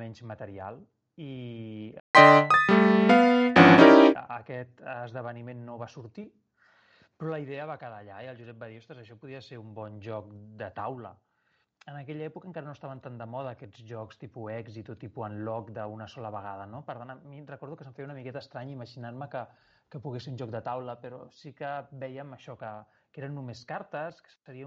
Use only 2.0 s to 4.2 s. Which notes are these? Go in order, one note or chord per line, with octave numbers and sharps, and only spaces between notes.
D3 D5 D#5 G5 C6 B6
D#6 A6
G3 A3
B3 F5
G#1 E3 F3 C#4 D4 F#5
C#4 D#4 E4 G4 A#4 D5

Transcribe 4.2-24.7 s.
aquest esdeveniment no va sortir, però la idea va quedar allà i el Josep va dir, ostres, això podia ser un bon joc de taula. En aquella època encara no estaven tan de moda aquests jocs tipus èxit o tipus unlock d'una sola vegada, no? Per tant, a mi recordo que se'm feia una miqueta estrany imaginar-me que, que pogués ser un joc de taula, però sí que veiem això, que, que eren només cartes, que seria